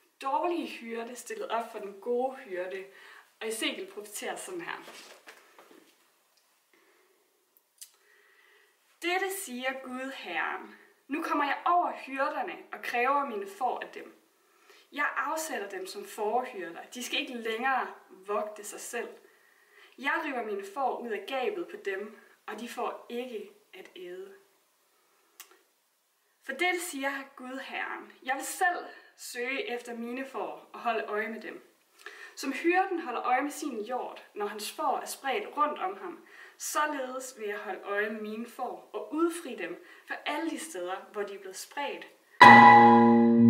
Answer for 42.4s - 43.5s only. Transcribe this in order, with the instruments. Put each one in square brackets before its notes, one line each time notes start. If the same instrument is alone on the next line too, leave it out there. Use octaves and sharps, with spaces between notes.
[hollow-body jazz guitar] A#2 G#5 B5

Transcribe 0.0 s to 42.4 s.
dårlige hyrde stillet op for den gode hyrde, og Ezekiel profeterer sådan her. Dette siger Gud Herren. Nu kommer jeg over hyrderne og kræver mine får af dem. Jeg afsætter dem som forhyrder. De skal ikke længere vogte sig selv. Jeg river mine får ud af gabet på dem, og de får ikke at æde. For det siger Gud Herren. Jeg vil selv søge efter mine får og holde øje med dem. Som hyrden holder øje med sin jord, når hans får er spredt rundt om ham, således vil jeg holde øje med mine får og udfri dem fra alle de steder, hvor de er blevet spredt,